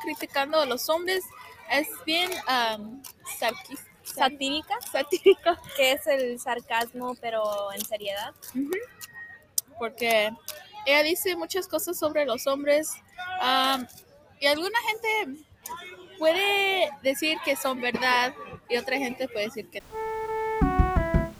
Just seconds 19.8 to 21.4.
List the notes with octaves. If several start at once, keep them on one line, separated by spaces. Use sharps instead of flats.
A4
A4
C#4 F#4
E4
D#4 E4
B3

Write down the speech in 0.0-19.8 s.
criticando a los hombres. Es bien um, Satírica, que es el sarcasmo, pero en seriedad. porque ella dice muchas cosas sobre los hombres um, y alguna gente puede decir que son verdad y otra gente puede decir que